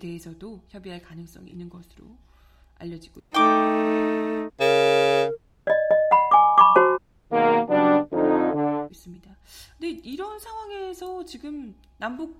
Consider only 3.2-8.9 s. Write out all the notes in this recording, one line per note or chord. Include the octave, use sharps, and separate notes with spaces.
A3 D#4 G5 D6
C#3 A#4
D5 D#5
D#5
F#5 B5
G#5 D6
B5 C#6 D6
F#4 C5 A5
B2 D#3 F#3 G#3 A#3
C#3 F#3 G3 B3 D4
F2 D3 D#4
D3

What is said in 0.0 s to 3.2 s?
대해서도 협의할 가능성이 있는 것으로 알려지고